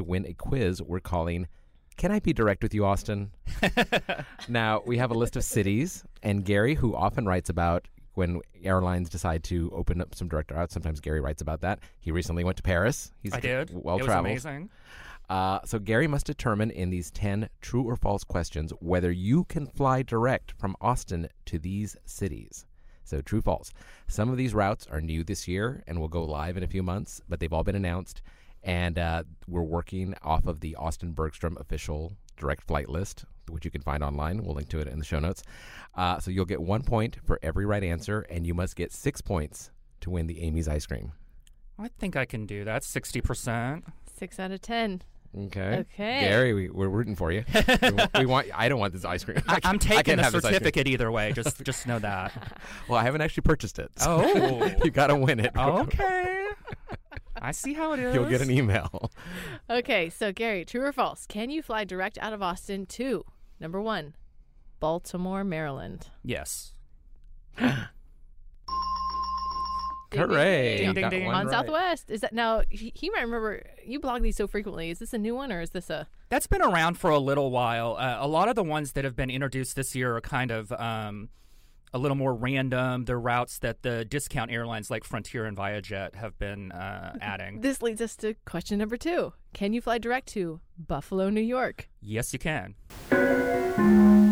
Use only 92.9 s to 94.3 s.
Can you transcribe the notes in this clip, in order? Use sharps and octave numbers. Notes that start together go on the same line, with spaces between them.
C4 F#4 B4 C#5
B4 F5
F#4
G#3 F4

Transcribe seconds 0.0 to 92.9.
win a quiz we're calling Can I Be Direct with You, Austin? now, we have a list of cities, and Gary, who often writes about when airlines decide to open up some direct routes, sometimes Gary writes about that. He recently went to Paris. He's I did. well traveled. amazing. Uh, so Gary must determine in these 10 true or false questions whether you can fly direct from Austin to these cities. So true false. Some of these routes are new this year and will go live in a few months, but they've all been announced. And uh, we're working off of the Austin Bergstrom official direct flight list, which you can find online. We'll link to it in the show notes. Uh, so you'll get one point for every right answer, and you must get six points to win the Amy's ice cream. I think I can do that. Sixty percent. Six out of ten. Okay. Okay. Gary, we, we're rooting for you. we, want, we want. I don't want this ice cream. I I taking the have this ice cream. certificate either way. Just just know that. Well, I haven't actually purchased it. so Oh. you got to win it. Oh, okay. I see how it is. You'll get an email. Okay, so Gary, true or false? Can you fly direct out of Austin to number one, Baltimore, Maryland? Yes. Hooray! Ding, You ding, got ding. On right. Southwest. Is that now? He, he might remember. You blog these so frequently. Is this a new one or is this a? That's been around for a little while. Uh, a lot of the ones that have been introduced this year are kind of um, a little more random. They're routes that the discount airlines like Frontier and Viajet have been uh, adding. This leads us to question number two. Can you fly direct to Buffalo, New York yes, you can.